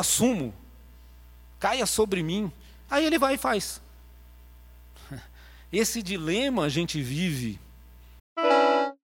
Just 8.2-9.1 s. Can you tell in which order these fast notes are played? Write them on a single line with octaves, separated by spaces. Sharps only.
E4 D4 B4 C#4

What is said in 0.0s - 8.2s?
assumo, caia sobre mim. Aí ele vai e faz. Esse dilema a gente vive.